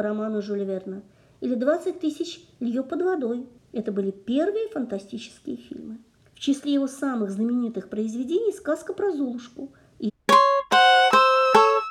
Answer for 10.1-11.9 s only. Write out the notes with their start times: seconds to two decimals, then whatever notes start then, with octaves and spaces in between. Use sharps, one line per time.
10.29 C#5 C6
10.72 C5 F#5
11.13 C5 E6
11.54 A4 C#5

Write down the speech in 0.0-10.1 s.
роману Жюля Верна или «20 тысяч льё под водой». Это были первые фантастические фильмы. Числе его самых знаменитых произведений сказка про Золушку и